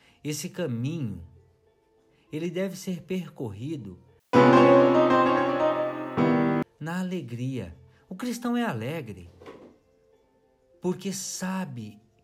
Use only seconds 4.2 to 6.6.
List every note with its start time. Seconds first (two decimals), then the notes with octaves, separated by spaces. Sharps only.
4.33 C3 F3 G#3 B3 C#4 B4
4.53 C5
4.57 C#4 C#5
4.80 D4 D5
4.94 D#4 D#5
5.10 C4 C5
5.26 C#4 C#5
5.37 C#4 C#5
5.49 D4 D5
5.60 D#4 D#5
6.17 D#3 G3 B3 E4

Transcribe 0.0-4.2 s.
esse caminho ele deve ser percorrido